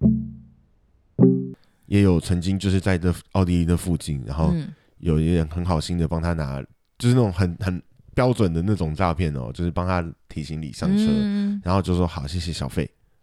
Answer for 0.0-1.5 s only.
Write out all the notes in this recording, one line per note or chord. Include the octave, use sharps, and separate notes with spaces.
D2 C3 F#3 A3
C3 F#3 C4 G4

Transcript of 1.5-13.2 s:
也有曾经就是在这奥地利的附近，然后嗯有一人很好心的帮他拿，就是那种很很标准的那种诈骗哦，就是帮他提行李上车，嗯然后就说好，谢谢小费。